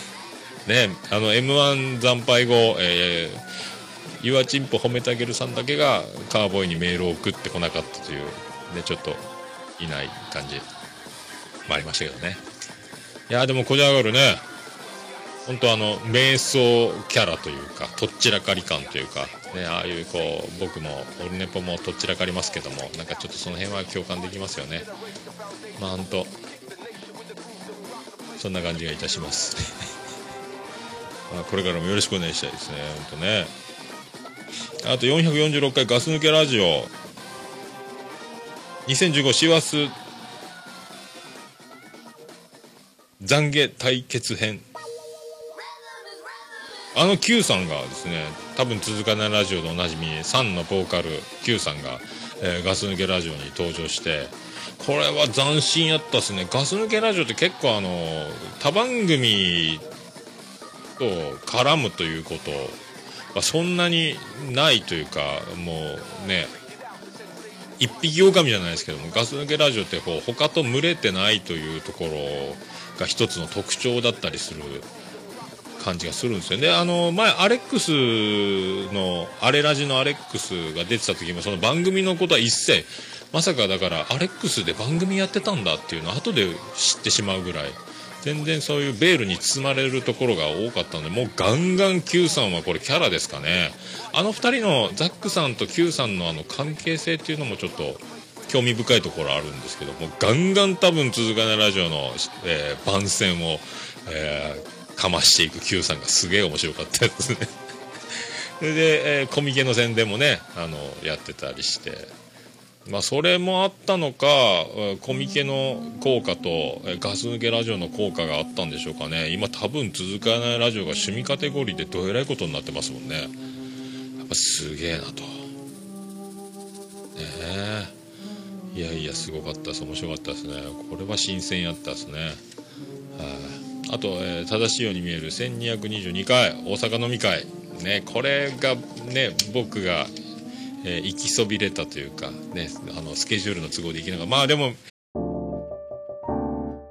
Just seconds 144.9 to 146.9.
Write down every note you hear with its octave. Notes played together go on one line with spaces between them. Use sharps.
D2 C3 F3 C4 D5
D5
D5
D5
D5
D5
A#5
D2 C3 A#3 D4 D5 G5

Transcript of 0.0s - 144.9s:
ね、あの、M1 惨敗後、えー、岩チンポ褒めてあげるさんだけがカーボーイにメールを送ってこなかったという、ね、ちょっと、いない感じもありましたけどね。いや、でもこじ上がるね。本当あの、瞑想キャラというか、とっちらかり感というか、ね、ああいうこう、僕も、オルネポもとっちらかりますけども、なんかちょっとその辺は共感できますよね。まあ本当そんな感じがいたします。まあこれからもよろしくお願いしたいですね、本当ね。あと446回ガス抜けラジオ。2015師走 懺悔対決編。あの Q さんがですね、多分続かないラジオでおなじみ、サンのボーカル Q さんが、えーガス抜けラジオに登場して、これは斬新やったっすね。ガス抜けラジオって結構あの、他番組と絡むということはそんなにないというか、もうね、一匹狼じゃないですけどもガス抜けラジオってこう他と群れてないというところが一つの特徴だったりする感じがするんですよであの前アレックスのアレラジのアレックスが出てた時もその番組のことは一切まさかだからアレックスで番組やってたんだっていうのを後で知ってしまうぐらい。全然そういうベールに包まれるところが多かったのでもうガンガン Q さんはこれキャラですかね。あの2人のザックさんと Q さんのあの関係性っていうのもちょっと 興味深いところあるんですけどもガンガン多分続かないラジオの、えー番宣を、えーかましていく Q さんがすげえ面白かったですね それで、えーコミケの宣伝もねあのやってたりしてまあ、それもあったのか、コミケの効果と、ガス抜けラジオの効果があったんでしょうかね。今多分続かないラジオが趣味カテゴリーでどえらいことになってますもんね。やっぱすげえなと。ねえ。いやいや、すごかったです。面白かったですね。これは新鮮やったですね。と、えー正しいように見える1222回、大阪飲み会。ね、これがね、僕がえー行きそびれたというか、ね、あのスケジュールの都合で行けなかったまあでも